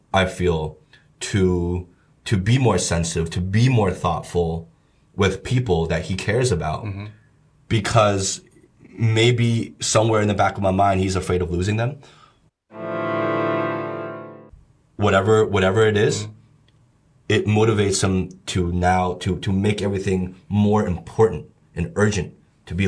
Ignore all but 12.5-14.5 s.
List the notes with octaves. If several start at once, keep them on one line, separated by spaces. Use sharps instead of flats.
A2 D3 E3 F3 G3 A3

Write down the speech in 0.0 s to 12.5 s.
I feel, to, to be more sensitive, to be more thoughtful, with people that he cares about mm-hmm. because maybe somewhere in the back of my mind he's afraid of losing them